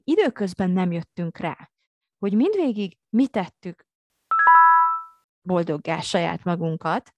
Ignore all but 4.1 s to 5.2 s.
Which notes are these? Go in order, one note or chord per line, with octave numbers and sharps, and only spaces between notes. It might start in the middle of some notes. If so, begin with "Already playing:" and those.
E6
G#6
B5
E6